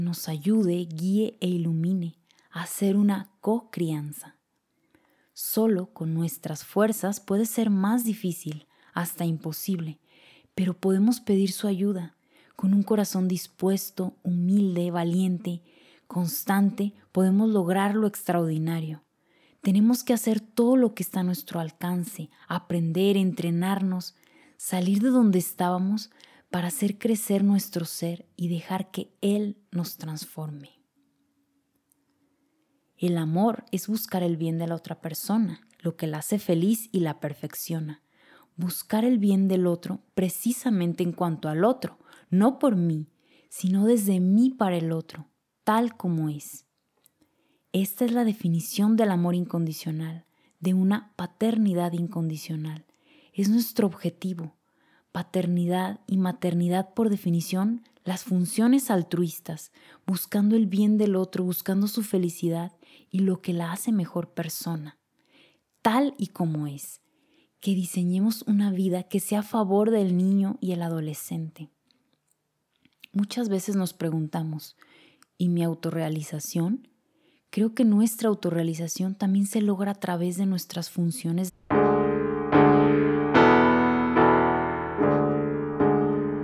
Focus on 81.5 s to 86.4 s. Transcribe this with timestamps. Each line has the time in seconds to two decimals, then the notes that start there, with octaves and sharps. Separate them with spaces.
81.70 D2 D3 G#3
82.52 D2 D3 G#3
83.34 E2 B2 B3 E4 A4
84.16 E2 B2 B3 E4 A4
84.98 D2 D3 G#3
85.80 D2 D3 G#3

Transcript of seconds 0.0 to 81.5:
nos ayude, guíe e ilumine a hacer una co-crianza. Solo con nuestras fuerzas puede ser más difícil, hasta imposible, pero podemos pedir su ayuda. Con un corazón dispuesto, humilde, valiente, constante, podemos lograr lo extraordinario. Tenemos que hacer todo lo que está a nuestro alcance, aprender, entrenarnos, salir de donde estábamos para hacer crecer nuestro ser y dejar que Él nos transforme. El amor es buscar el bien de la otra persona, lo que la hace feliz y la perfecciona. Buscar el bien del otro precisamente en cuanto al otro, no por mí, sino desde mí para el otro, tal como es. Esta es la definición del amor incondicional, de una paternidad incondicional. Es nuestro objetivo. Paternidad y maternidad por definición, las funciones altruistas, buscando el bien del otro, buscando su felicidad y lo que la hace mejor persona, tal y como es. Que diseñemos una vida que sea a favor del niño y el adolescente. Muchas veces nos preguntamos, ¿y mi autorrealización? Creo que nuestra autorrealización también se logra a través de nuestras funciones